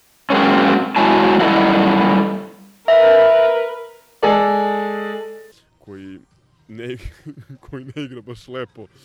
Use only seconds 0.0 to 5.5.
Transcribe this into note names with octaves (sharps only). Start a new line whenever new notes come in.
F#3 G#3 A#3 C4 C#4
F#3 G#3 E4 F#4 G#5 A5
F#2 G3 E4 A4 D#5 F#5
A#4 B4 E5
G#3 G#4 A4 D5